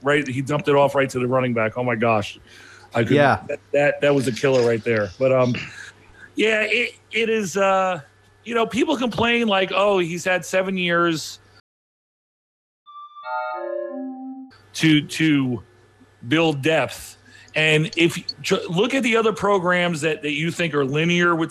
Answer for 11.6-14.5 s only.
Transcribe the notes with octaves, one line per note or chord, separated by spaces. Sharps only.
D6
D#5 F#5 A5 D#6 F6
F4 C#5 D5
C4